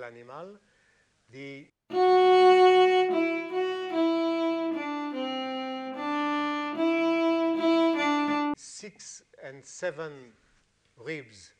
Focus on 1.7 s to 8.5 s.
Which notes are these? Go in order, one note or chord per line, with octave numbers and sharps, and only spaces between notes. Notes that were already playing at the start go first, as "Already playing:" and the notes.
F#4
E4
F#4
E4
D4
C4
D4
E4
E4
D4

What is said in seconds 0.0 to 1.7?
animal, the